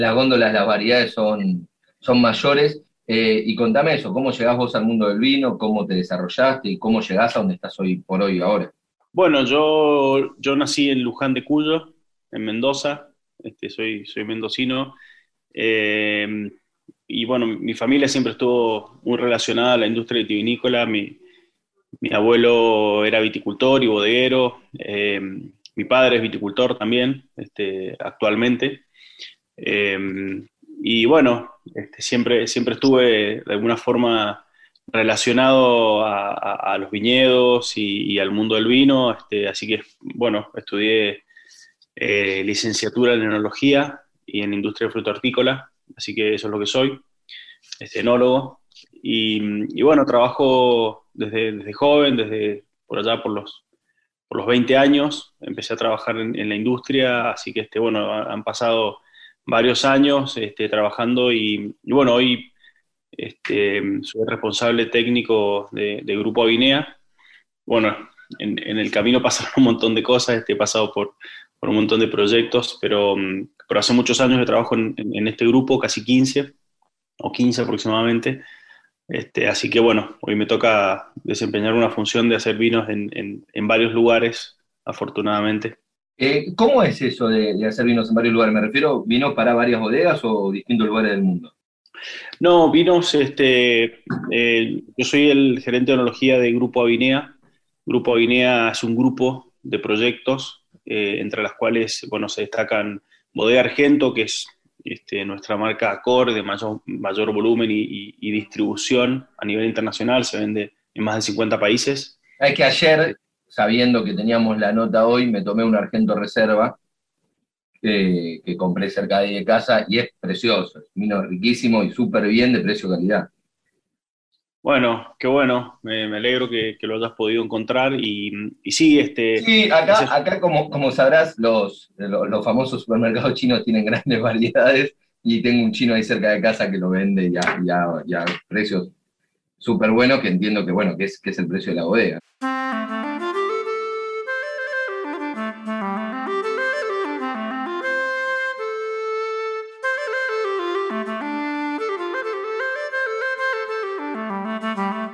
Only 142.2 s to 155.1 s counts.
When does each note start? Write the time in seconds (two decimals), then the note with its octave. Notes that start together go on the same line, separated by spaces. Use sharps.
142.41 C4
142.72 A3
142.88 A3
143.03 D4
143.19 F4
143.34 G4
143.49 A4
143.65 A4
144.26 C5
144.43 D5
144.58 C5
144.67 D5
144.73 C5
144.88 G4
145.04 D4
145.13 F4
145.19 D4
145.35 A3
145.66 A3
145.81 G3
145.97 A3
146.12 C4
146.27 G4
146.43 A4
146.58 C5
146.73 D5
146.82 A4
146.89 G4
147.05 D4
147.20 C4
147.35 A3
147.51 C4
147.66 F4
147.82 C5
148.58 A4
149.83 C5
149.98 D5
150.07 A4
150.13 C5
150.29 A4
150.44 G4
150.59 F4
150.75 G4
150.90 A3
151.06 A3
151.21 D4
151.79 A4
151.89 G4
151.98 F4
152.14 C5
152.23 A4
152.33 G4
152.44 A4
152.60 C5
152.76 D5
152.91 C5
153.06 A4
153.21 C5
153.38 C5
153.53 A4
153.68 A4
153.83 G4
153.99 D4
154.14 A3
154.30 G3
154.45 A3
154.61 A3
154.76 G3
154.92 A3